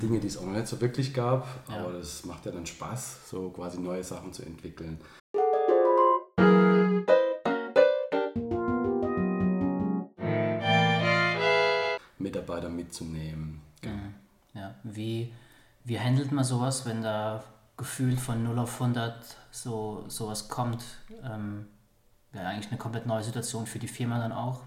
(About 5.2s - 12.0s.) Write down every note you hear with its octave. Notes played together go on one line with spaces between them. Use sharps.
G#4 A4 F#5
D5 D#5
F4 F#4 G#4 C5 C#5 D#5
B5
C6
E3 F#3 A#3 G#4 A#4
E4 B4 C5 D#5
A#3 C#4 F#4
B4 C5 D5
D4 G4 A#4
A#3
F4
B3
G4
D#5
F#3
F#3
C#4
G#3
A2 D#3 F3 A3
A2 E3 A#3 D5 G5 A6
F4 D5 D#5 F5
G#4 B4 E5 F5